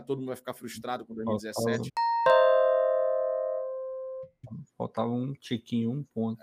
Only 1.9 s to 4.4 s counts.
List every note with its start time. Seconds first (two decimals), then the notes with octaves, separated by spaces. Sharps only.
1.97 A#5
2.26 C5 D#5 E5